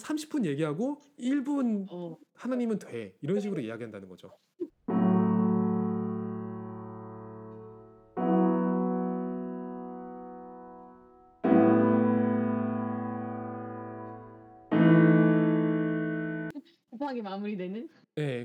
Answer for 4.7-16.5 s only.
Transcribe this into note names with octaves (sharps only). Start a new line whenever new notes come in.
A2 F#3 A3
F#3 B3 E4
A2 G3 B3 E4
E3 A3 D#4